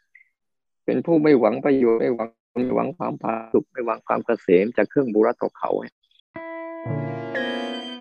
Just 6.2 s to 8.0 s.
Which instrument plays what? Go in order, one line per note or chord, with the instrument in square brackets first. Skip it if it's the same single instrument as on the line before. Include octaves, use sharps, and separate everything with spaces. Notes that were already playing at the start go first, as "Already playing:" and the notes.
[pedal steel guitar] E4
[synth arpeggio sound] A#2 D3 [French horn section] A#3 C#4 F4
[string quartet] B3 G6 [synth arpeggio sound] C5 G#6 A#6